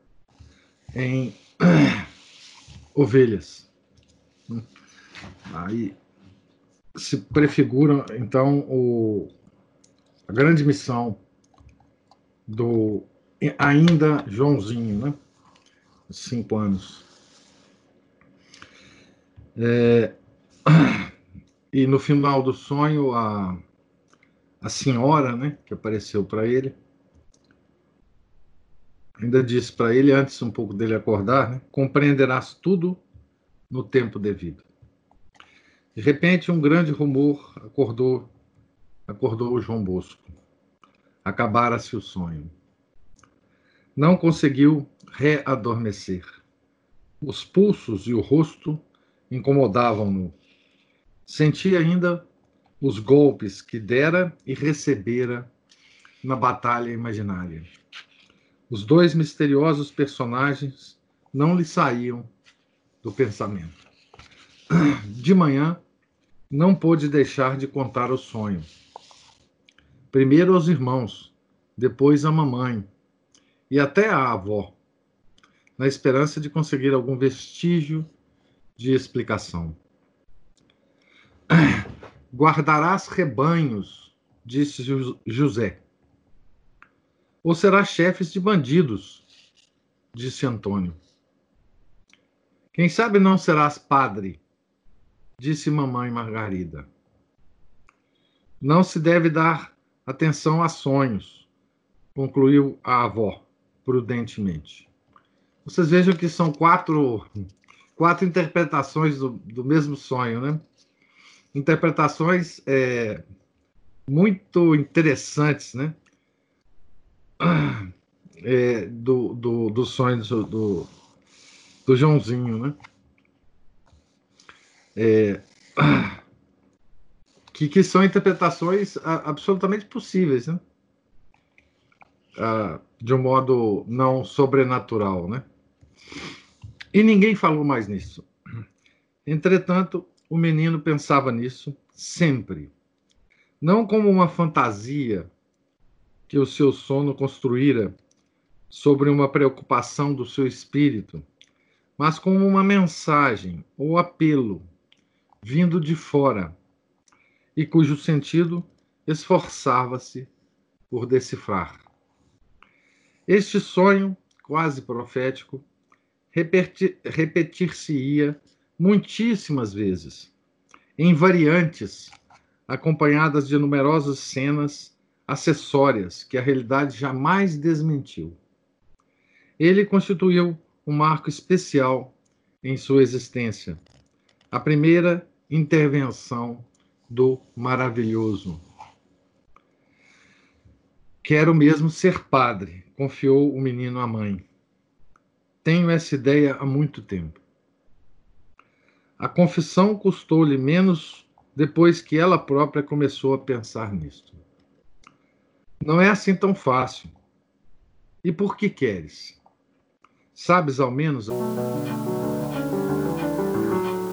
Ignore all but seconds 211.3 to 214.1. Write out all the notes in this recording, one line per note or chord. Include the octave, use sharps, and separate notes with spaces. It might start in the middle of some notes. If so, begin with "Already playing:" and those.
Already playing: B2 F#3
A3
B2
D3
A3
F#3
D2
D3
C#4
G3
D2
E3
D4
G3
A2
F#3